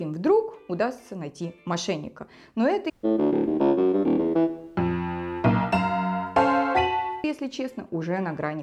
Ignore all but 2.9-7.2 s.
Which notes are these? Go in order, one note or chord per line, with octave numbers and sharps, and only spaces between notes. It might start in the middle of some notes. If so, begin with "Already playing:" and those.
A2
D2
D1
D#2
C#2
F#2
G2
D#1
E2
E3
F2
B1 A#3
F#2 F5 A#5 E7
C#4 A4 C5 F5 G#5 C6
F#4 A5 B6 D#7 F#7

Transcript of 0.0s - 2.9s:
им вдруг удастся найти мошенника. Но это,